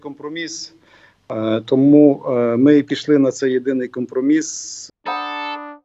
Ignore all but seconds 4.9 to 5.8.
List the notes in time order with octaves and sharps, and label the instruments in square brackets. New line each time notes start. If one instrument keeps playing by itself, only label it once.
[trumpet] D4 [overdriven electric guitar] A4 [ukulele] C5 F#5 [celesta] A#5 B5 D#6